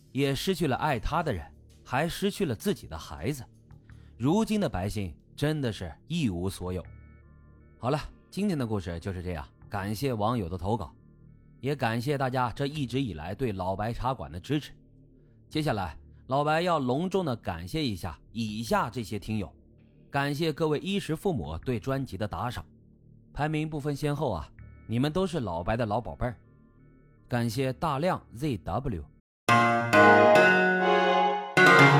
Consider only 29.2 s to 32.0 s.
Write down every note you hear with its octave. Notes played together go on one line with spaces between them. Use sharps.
A#2
G#2 A#3 F4 G#4 D#5
F#3
F4 G#4 C#5 F#5
F#3
F3 C#4 F#4 A#4
C#3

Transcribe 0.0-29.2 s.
也失去了爱他的人，还失去了自己的孩子。如今的白欣真的是一无所有。好了，今天的故事就是这样。感谢网友的投稿，也感谢大家这一直以来对老白茶馆的支持。接下来，老白要隆重的感谢一下以下这些听友，感谢各位衣食父母对专辑的打赏，排名不分先后啊，你们都是老白的老宝贝儿。感谢大量 ZW，